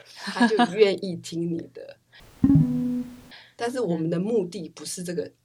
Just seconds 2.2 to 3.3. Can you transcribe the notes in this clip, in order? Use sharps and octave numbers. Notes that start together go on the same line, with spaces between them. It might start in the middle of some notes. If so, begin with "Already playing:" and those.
C4
C#4
D#3
B3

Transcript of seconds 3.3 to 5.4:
但是我们的目的不是这个，